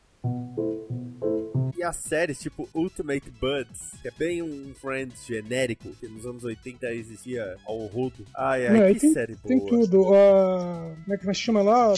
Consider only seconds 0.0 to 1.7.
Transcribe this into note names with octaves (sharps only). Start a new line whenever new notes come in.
B2
A3 E4 A4 C5
B2
A3 E4 A4 C5
C3